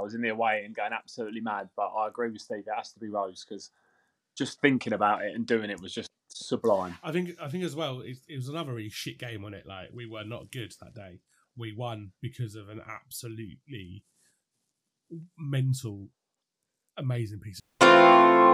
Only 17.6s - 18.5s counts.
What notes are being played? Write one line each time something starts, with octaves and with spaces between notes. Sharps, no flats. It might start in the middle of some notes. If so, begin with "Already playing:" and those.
E3 A3 C4 F4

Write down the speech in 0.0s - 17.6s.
I was in the away and going absolutely mad. But I agree with Steve. It has to be Rose because just thinking about it and doing it was just sublime. I think I think as well. It, it was another really shit game on it. Like we were not good that day. We won because of an absolutely mental, amazing piece